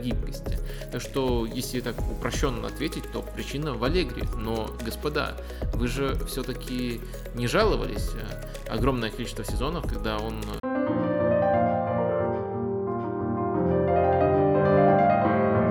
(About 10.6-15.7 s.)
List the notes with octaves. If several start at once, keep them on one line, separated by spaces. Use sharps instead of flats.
C4
D4
A#2 F3 D#4
D5
A#2 F3 D5
D#5
G5
A#2 F3 F5
A#2 F3 D5
A#4
A4
A#2 G3 G4
A#2 G3
A#2 G3 F4
D#4
A#2 G3 D#4
F4
F2 C3 F3 D#4
D5
F2 C3 F3 F5
D#5
G5
F5
G2 D3 G3 D#5
D5
G2 D3 G3 C5
D5
F5
A2 G3 G5
F5
D#5
A2 G3 C5
A#2 F3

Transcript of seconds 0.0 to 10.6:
гибкость. Так что, если так упрощенно ответить, то причина в Аллегри. Но, господа, вы же все-таки не жаловались. Огромное количество сезонов, когда он